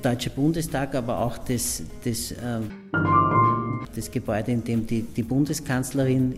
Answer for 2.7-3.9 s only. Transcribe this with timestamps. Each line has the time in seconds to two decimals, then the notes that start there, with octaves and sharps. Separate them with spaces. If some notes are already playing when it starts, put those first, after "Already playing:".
Already playing: G3
2.93 G1 G2 E3 F6
3.05 C6
3.12 D6
3.31 C2 A#2 A3 C6
3.69 C3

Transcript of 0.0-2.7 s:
Deutsche Bundestag, aber auch das, das, äh,